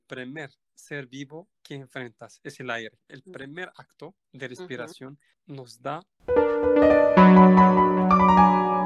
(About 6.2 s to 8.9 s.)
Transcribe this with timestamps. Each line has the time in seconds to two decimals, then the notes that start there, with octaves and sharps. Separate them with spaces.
6.28 B4
6.36 D4 A#4
6.63 B4
6.76 D4
6.82 D#5
6.90 D5
7.17 F#3 B5
7.36 B5
7.57 F#3 B5
7.77 B5
7.97 F#3
8.11 D6
8.19 B5
8.28 A#5
8.37 F#3 G#5